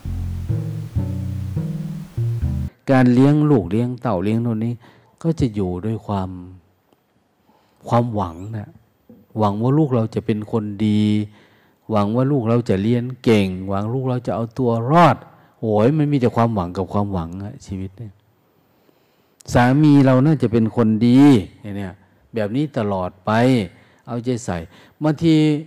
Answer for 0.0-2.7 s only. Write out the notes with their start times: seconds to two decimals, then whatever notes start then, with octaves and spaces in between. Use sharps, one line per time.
0.05 F1
0.49 A2 D#3 E3
0.96 F#2 B2 F#3 D4
1.56 D#3 F3 G3
2.17 A#2
2.42 D#2 C3 G3